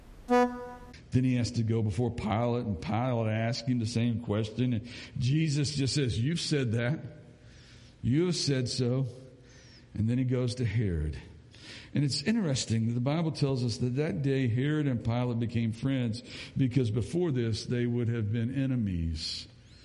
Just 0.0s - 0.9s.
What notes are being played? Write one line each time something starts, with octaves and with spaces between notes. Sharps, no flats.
B3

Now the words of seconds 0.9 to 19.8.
Then he has to go before Pilate, and Pilate asks him the same question. And Jesus just says, You've said that. You have said so. And then he goes to Herod. And it's interesting that the Bible tells us that that day Herod and Pilate became friends because before this they would have been enemies.